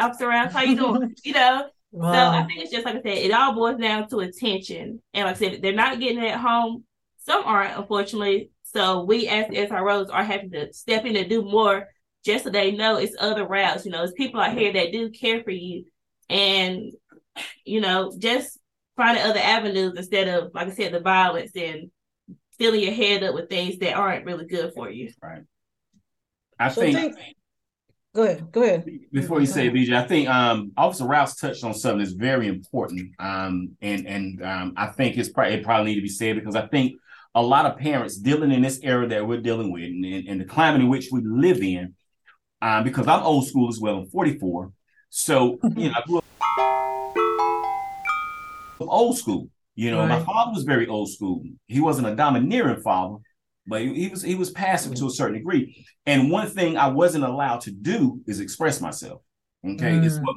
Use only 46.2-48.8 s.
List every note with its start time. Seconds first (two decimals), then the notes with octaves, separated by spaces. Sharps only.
46.41 A5 A#5 C#6 D#6 E6 C7
46.57 G4 E5 G5 A#5
47.16 F4 A4 C#6 E6
47.39 G#5 B5
47.64 G5
48.05 D#6 F6 D7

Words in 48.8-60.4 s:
up old school. You know, right. my father was very old school. He wasn't a domineering father, but he, he was he was passive to a certain degree. And one thing I wasn't allowed to do is express myself. Okay, mm. it's what